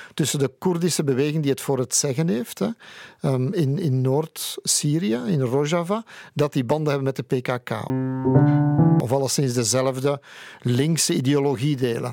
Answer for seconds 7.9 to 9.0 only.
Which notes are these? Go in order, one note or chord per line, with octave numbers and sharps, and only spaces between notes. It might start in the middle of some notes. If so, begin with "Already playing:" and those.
Already playing: C3
C3
D3
E3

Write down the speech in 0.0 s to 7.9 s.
tussen de Koerdische beweging die het voor het zeggen heeft, hè, ehm, in, in Noord-Syrië, in Rojava, dat die banden hebben met de PKK.